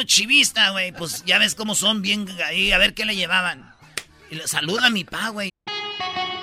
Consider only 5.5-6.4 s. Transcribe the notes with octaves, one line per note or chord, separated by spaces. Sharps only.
G#4
F#4
F#4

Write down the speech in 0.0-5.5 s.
chivista, güey. Pues ya ves cómo son bien ahí, a ver qué le llevaban. Y le saluda a mi pa, güey.